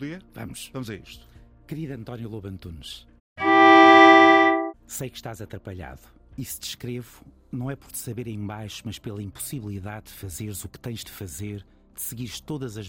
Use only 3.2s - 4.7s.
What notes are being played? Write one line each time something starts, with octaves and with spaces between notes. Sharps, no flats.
E4 G4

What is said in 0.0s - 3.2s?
dia? Vamos. Vamos a isto. Querido António Lobantunes,